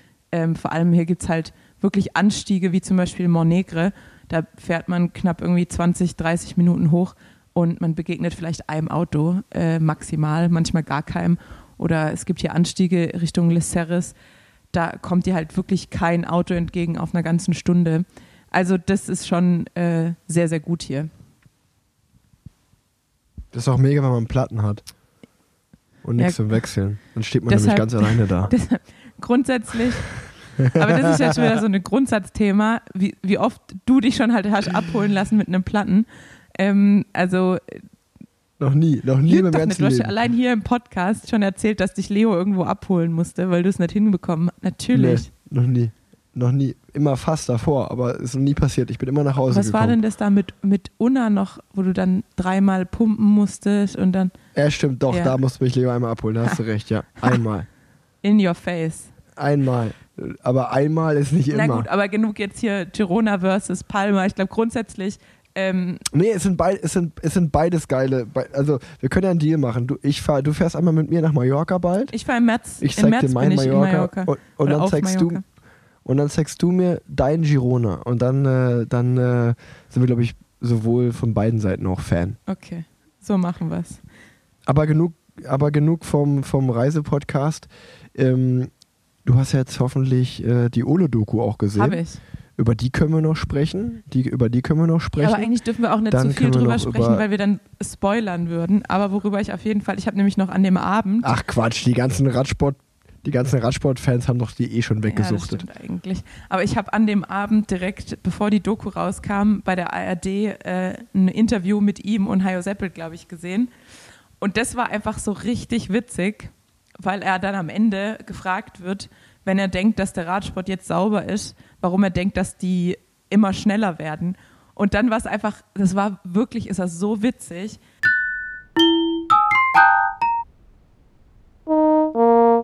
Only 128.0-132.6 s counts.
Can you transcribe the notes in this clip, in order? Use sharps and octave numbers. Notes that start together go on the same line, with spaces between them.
F#6 A6
E4 G7
G#5 D#6 E6
C6 C7
G5 A5 A#5 D#6 F#6 G6
A#5
D#4
A#3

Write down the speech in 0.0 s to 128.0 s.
Ähm, vor allem hier gibt es halt wirklich Anstiege, wie zum Beispiel Montnegre. Da fährt man knapp irgendwie 20, 30 Minuten hoch und man begegnet vielleicht einem Auto äh, maximal, manchmal gar keinem. Oder es gibt hier Anstiege Richtung Les Serres. Da kommt dir halt wirklich kein Auto entgegen auf einer ganzen Stunde. Also das ist schon äh, sehr, sehr gut hier. Das ist auch mega, wenn man Platten hat. Und nichts Ja. zum Wechseln. Dann steht man Deshalb- nämlich ganz alleine da. Das, grundsätzlich, aber das ist jetzt schon wieder so ein Grundsatzthema, wie, wie oft du dich schon halt hast abholen lassen mit einem Platten. Ähm, also Noch nie, noch nie im doch nicht. ganzen Du hast Leben. allein hier im Podcast schon erzählt, dass dich Leo irgendwo abholen musste, weil du es nicht hinbekommen hast. Natürlich. Nee, noch nie. Noch nie. Immer fast davor, aber ist noch nie passiert. Ich bin immer nach Hause Was gekommen. war denn das da mit, mit Unna noch, wo du dann dreimal pumpen musstest und dann Ja, stimmt, doch, Ja. da musste mich Leo einmal abholen, da hast du recht, ja. Einmal. in your face? Einmal. Aber einmal ist nicht Na immer. gut, aber genug jetzt hier Girona versus Palma. Ich glaube grundsätzlich, ähm, Nee, es sind, beid, es, sind, es sind beides geile. Also, wir können ja einen Deal machen. Du, ich fahr, du fährst einmal mit mir nach Mallorca bald. ich war im März, Ich zeig März dir mein Mallorca, in Mallorca. und, und Oder dann zeigst du Mallorca. und dann zeigst du mir dein Girona und dann äh, dann äh, sind wir glaube ich sowohl von beiden Seiten auch Fan. Okay, so machen wir es. Aber genug aber genug vom vom Reisepodcast. Ähm, du hast ja jetzt hoffentlich äh, die Ole Doku auch gesehen. Habe ich. Über die können wir noch sprechen. Die über die können wir noch sprechen. Aber eigentlich dürfen wir auch nicht Dann so viel drüber sprechen, weil wir dann spoilern würden. Aber worüber ich auf jeden Fall, ich habe nämlich noch an dem Abend. Ach Quatsch, die ganzen Radsport die ganzen Radsportfans haben doch die eh schon weggesuchtet. Ja, das stimmt eigentlich. Aber ich habe an dem Abend direkt, bevor die Doku rauskam, bei der ARD äh, ein Interview mit ihm und Hajo Seppel, glaube ich, gesehen. Und das war einfach so richtig witzig, weil er dann am Ende gefragt wird, wenn er denkt, dass der Radsport jetzt sauber ist, warum er denkt, dass die immer schneller werden. Und dann war es einfach, das war wirklich, ist das so witzig,